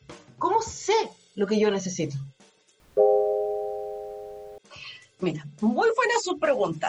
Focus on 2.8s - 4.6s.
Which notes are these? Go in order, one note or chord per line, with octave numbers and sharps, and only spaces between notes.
G#4 C5 D#5 G5